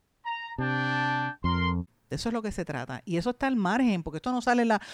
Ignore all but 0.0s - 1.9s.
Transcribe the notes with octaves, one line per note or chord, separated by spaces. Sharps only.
A#5
C3 D4 G5 A5
F2 A#4 C6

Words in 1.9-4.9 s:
Eso es lo que se trata. Y eso está al margen, porque esto no sale en la...